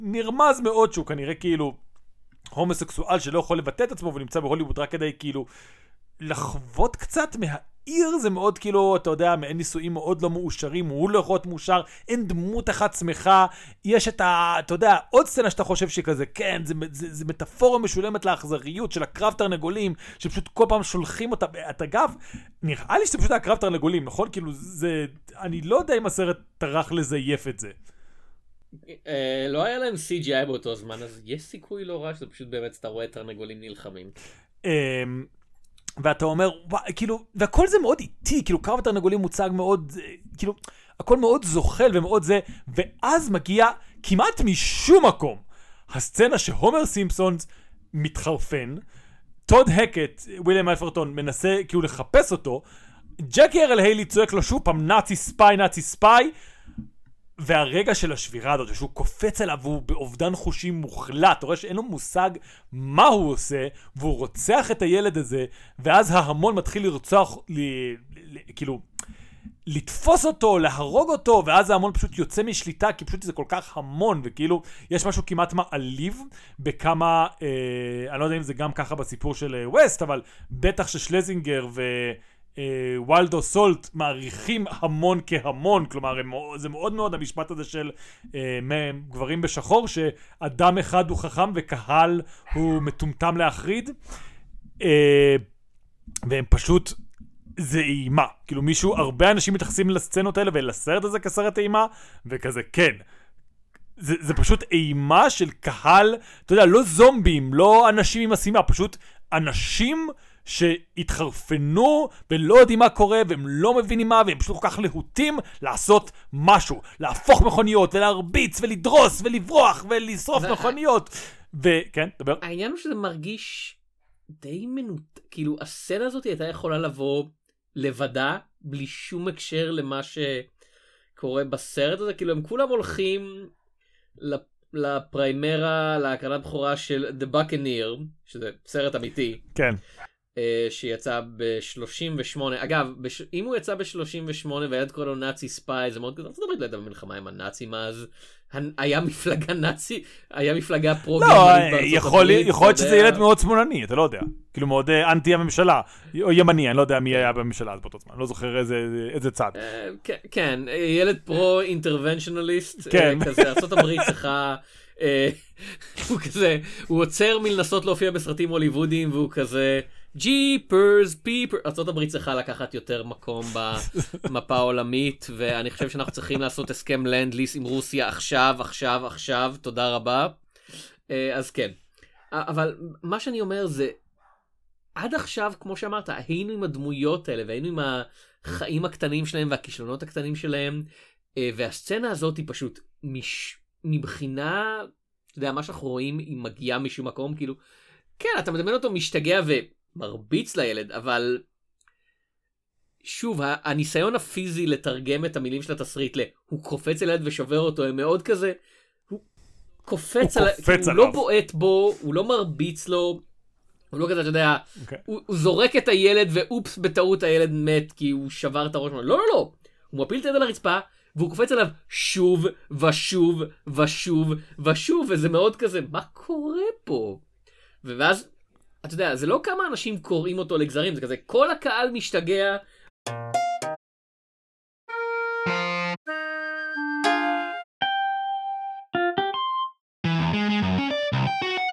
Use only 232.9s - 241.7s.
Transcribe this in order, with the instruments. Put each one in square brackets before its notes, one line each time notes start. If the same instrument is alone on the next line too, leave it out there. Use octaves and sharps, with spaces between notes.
[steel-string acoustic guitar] A#2
F5
D#3
[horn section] A#4
[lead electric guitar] F3 C5
[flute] D#4 [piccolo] G6
[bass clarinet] D4
[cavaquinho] F4 G#4 [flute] F5
[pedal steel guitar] G5
F4
G4
C6
[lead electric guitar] E3
E2
G#3
G#3
F#2
C#4
D5
C2
G5
F#4
F#5